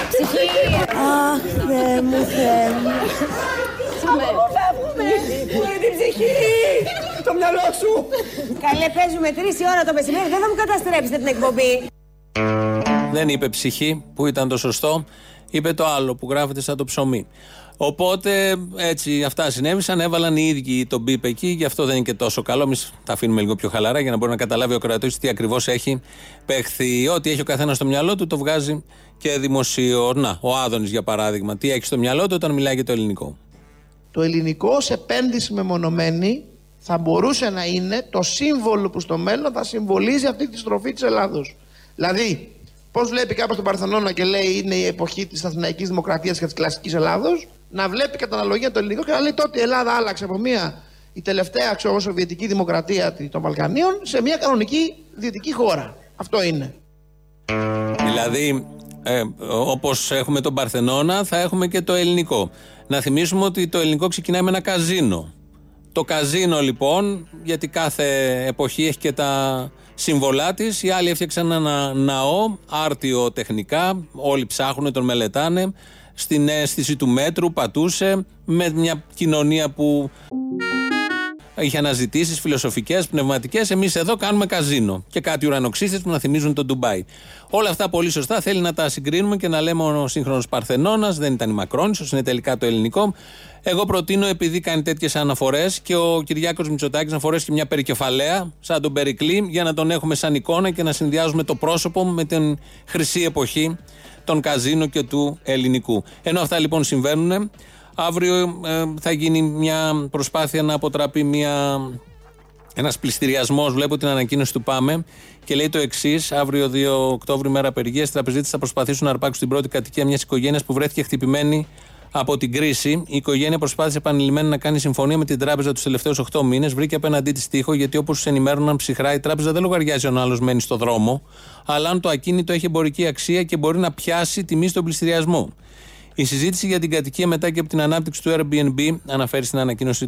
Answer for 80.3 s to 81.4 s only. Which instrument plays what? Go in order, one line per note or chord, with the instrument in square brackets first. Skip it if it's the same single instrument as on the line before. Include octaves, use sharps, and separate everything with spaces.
[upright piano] C4
F#3
[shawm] A#4
[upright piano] C4
[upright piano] D#4 [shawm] G#4
[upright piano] D#4 [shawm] F#4